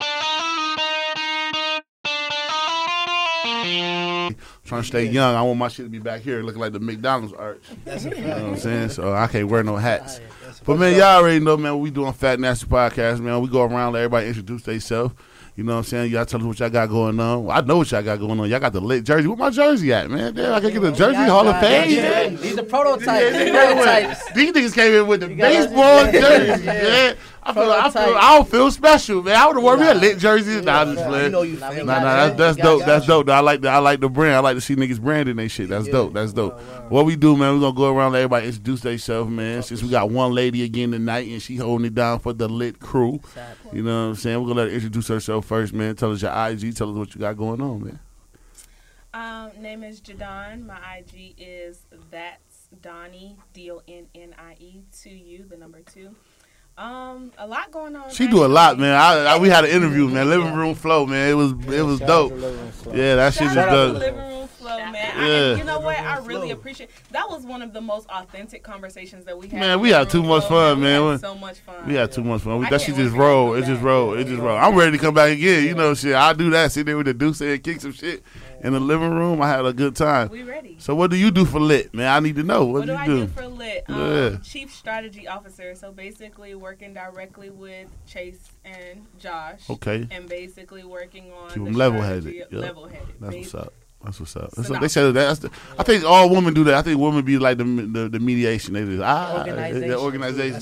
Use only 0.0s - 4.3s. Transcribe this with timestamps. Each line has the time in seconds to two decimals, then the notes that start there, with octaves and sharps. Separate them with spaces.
0.01 D4
0.21 D#4
0.39 E4
0.58 D#4
0.78 D#4
1.16 D#4
1.53 D#4
2.05 D4
2.30 D4
2.49 D#4
2.68 E4
2.87 F4
3.07 F4
3.26 E4
3.44 A#3
3.63 F3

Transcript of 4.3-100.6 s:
I'm trying to stay young. I want my shit to be back here, looking like the McDonald's arch. You know what I'm saying? So I can't wear no hats. A But man, y'all already know, man. We doing Fat Nasty Podcast, man. We go around, let everybody introduce themselves. You know what I'm saying? Y'all tell us what y'all got going on. I know what y'all got going on. Y'all got the lit jersey. Where my jersey at, man? Damn, I can get the jersey Hall of Fame. Yeah, These are prototypes. Prototypes. These niggas came in with the baseball yeah. Jerseys, man. I feel, I feel, I don't feel special, man. I would have worn me a lit jersey. Nah, I'm just You playing. you Nah, we family. Nah, got nah, you. that's, that's dope. That's dope. I like the I like the brand. I like to see niggas branding they shit. That's Yeah. dope. That's dope. Wow, wow. What we do, man, we gonna go around let everybody introduce themselves, man. Since we got one lady again tonight and she holding it down for the lit crew. You know what I'm saying? We're gonna let her introduce herself first, man. Tell us your IG, tell us what you got going on, man. Um, name is Jadon. My IG is that's Donnie D O N N I E to you, the number two. Um, a lot going on. She do a lot, man. I, I we had an interview, man. Living room flow, man. It was it was Shout out to dope. Living Room Flow. Yeah, that shit Shout is dope. Living Room Flow, man. Yeah. I, you know what? I really appreciate. That was one of the most authentic conversations that we had. Man, we had too much Flow, fun, man. We We- had so much fun. We had too much fun. We, that shit just wait for roll. It just come roll. It just roll. I'm ready to come back again. You know, shit. I do that. Sit there with the Deuce and kick some shit in the living room. I had a good time. We ready. So what do you do for lit, man? I need to know. What, What do do you I do? do for lit? Um, Yeah. Chief strategy officer. So basically, working directly with Chase and Josh. Okay, and basically working on Keep the 'em level-headed, strategy- yeah. level-headed. that's what's up. That's what's up. So That's what they said that's the, I think all women do that. I think women be like the the, the mediation. They just ah, Organization. the organization.